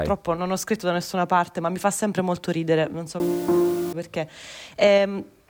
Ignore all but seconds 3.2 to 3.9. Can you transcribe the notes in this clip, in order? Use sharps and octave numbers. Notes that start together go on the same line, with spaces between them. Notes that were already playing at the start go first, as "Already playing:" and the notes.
Already playing: F3 D4
F3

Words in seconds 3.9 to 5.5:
perché. Ehm,